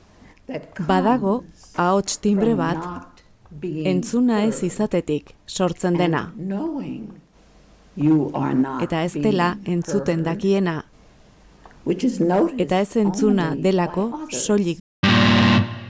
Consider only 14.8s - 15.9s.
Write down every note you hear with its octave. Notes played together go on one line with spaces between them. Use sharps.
G2 A#2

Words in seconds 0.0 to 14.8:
that comes Badago ahots timbre from bat not being entzuna ez izatetik sortzen dena and knowing you are not eta ez dela being entzuten heard, dakiena eta ez entzuna delako soilik